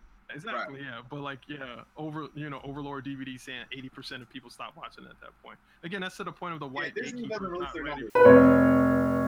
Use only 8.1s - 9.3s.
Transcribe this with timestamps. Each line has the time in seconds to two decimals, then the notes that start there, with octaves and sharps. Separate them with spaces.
8.15 B4
8.25 F1 C#5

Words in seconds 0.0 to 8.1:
Exactly, yeah. But like, yeah, over you know, Overlord DVD saying eighty percent of people stop watching at that point. Again, that's to the point of the white Disney gatekeeper doesn't release not their ready